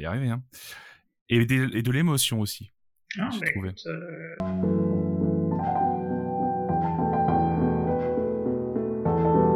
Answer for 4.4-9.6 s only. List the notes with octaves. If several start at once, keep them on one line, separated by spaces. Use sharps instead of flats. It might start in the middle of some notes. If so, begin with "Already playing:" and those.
Already playing: F#2 E5
E3 A3
F#2
E3 A3
B2 A5
G5
F#5
G5
F#3 B3
B2
F#3 B3
E2 G5
A5
B2 A3 G5
G5
E2 G5
B2 A3
B2 B4
A3
B2
A3
E2 A4
A4
B2 G3 B3